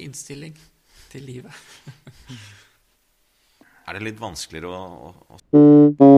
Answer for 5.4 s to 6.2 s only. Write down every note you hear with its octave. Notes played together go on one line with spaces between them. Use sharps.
D3
C#3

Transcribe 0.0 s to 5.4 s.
innstilling til livet. er det litt vanskeligere å, å, å,